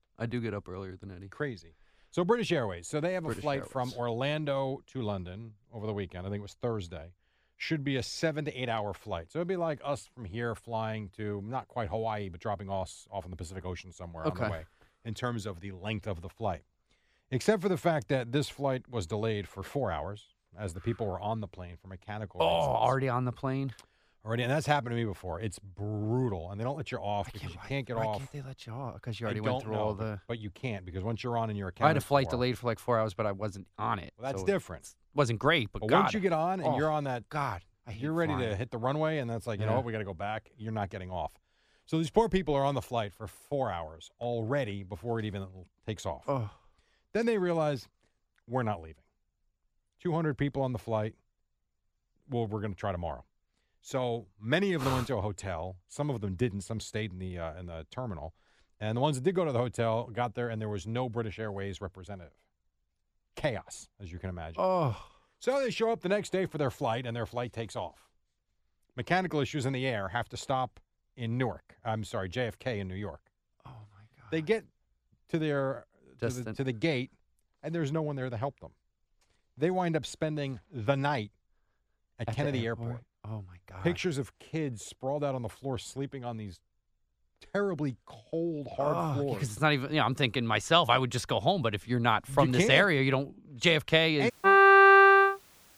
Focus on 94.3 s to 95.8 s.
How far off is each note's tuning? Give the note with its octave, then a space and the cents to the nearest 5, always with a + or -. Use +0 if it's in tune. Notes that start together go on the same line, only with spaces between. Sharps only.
G4 +0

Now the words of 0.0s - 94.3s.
I do get up earlier than Eddie. Crazy. So British Airways. So they have a British flight from Orlando to London over the weekend. I think it was Thursday. Should be a seven to eight hour flight. So it'd be like us from here flying to not quite Hawaii, but dropping us off in the Pacific Ocean somewhere on the way in terms of the length of the flight. Except for the fact that this flight was delayed for four hours as the people were on the plane for mechanical Oh, reasons. already on the plane? Already, and that's happened to me before. It's brutal, and they don't let you off because you can't get why off. can't they let you off? Because you already don't went through know, all the. but you can't because once you're on and you're I had a flight for- delayed for like four hours, but I wasn't on it. Well, that's so different. it wasn't great, but, But God, once you get on and oh, you're on that, God, I hate you're ready to hit the runway, and that's like, you know what, we got to go back. You're not getting off. So these poor people are on the flight for four hours already before it even takes off. Oh, Then they realize we're not leaving. 200 people on the flight. Well, we're going to try tomorrow. So many of them went to a hotel. Some of them didn't. Some stayed in the uh, in the terminal, and the ones that did go to the hotel got there, and there was no British Airways representative. Chaos, as you can imagine. oh, So they show up the next day for their flight, and their flight takes off. Mechanical issues in the air have to stop in Newark. I'm sorry, JFK in New York. oh my God. They get to their to the, to the gate, and there's no one there to help them. They wind up spending the night at, At Kennedy Airport. Oh my God. Pictures of kids sprawled out on the floor, sleeping on these terribly cold, hard Oh, floors. Because it's not even, you know, I'm thinking myself, I would just go home. But if you're not from this can't. area, you don't, JFK is.